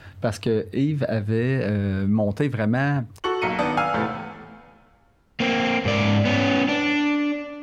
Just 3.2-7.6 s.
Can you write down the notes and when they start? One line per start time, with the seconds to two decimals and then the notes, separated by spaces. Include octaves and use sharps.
3.24 F#4 A4 C#6 F#6 F#7
3.42 B1 A#3 C#7 D#7
3.59 D#3 B3 D4 A5 D#6
3.77 F5 G#5 E6 F6
3.94 E2 A2 C3 A3
5.40 A#3 C4
5.85 G#2 D5
6.25 B3 C#4
6.68 D4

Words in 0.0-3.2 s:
parce que Yves avait euh, monté vraiment